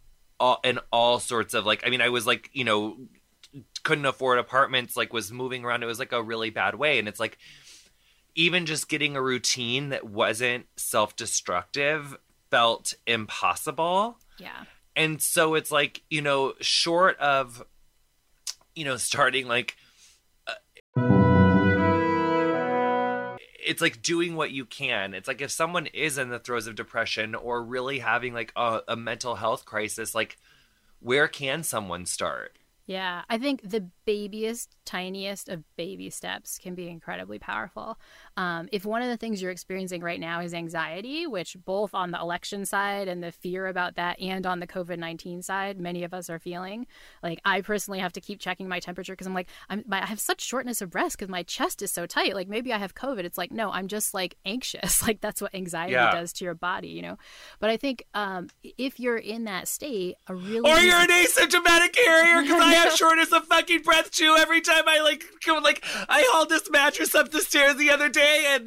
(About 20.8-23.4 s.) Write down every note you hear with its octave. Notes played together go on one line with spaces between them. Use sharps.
B2 B3 E4 B4
G2
F#2
F#2
G2
E3 B3 E4 A#4
B2 F#3 B3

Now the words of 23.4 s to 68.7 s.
it's like doing what you can. It's like if someone is in the throes of depression or really having like a, a mental health crisis, like, where can someone start? Yeah, I think the babyest, tiniest of baby steps can be incredibly powerful. Um, if one of the things you're experiencing right now is anxiety, which both on the election side and the fear about that, and on the COVID 19 side, many of us are feeling, like I personally have to keep checking my temperature because I'm like, I'm, I have such shortness of breath because my chest is so tight. Like maybe I have COVID. It's like, no, I'm just like anxious. Like that's what anxiety yeah. does to your body, you know? But I think um, if you're in that state, a really. Or you're an asymptomatic carrier because I have shortness of fucking breath too every time I like go like I hauled this mattress up the stairs the other day and